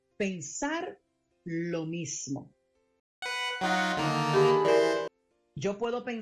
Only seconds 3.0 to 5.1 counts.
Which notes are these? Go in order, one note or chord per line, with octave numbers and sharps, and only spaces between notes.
B4 F#5
F#3 D#4 F4 F#5
D3 D#3 A#3 D#4
D4 G4 G#4 B5
E3 A#4 C5 D5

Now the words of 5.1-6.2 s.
Yo puedo,